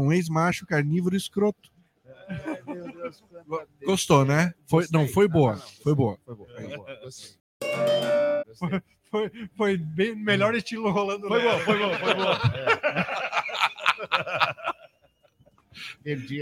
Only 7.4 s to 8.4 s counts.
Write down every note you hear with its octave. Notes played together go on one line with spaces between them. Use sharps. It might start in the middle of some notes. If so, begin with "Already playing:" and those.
C#5
E2 C#3 F#3 A#3 D5
D#5
C3 D#3 G3 B3 D4 E5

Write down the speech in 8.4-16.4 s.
gostei. Foi, foi bem melhor estilo rolando. Foi Nero. bom, foi bom, foi bom. Perdi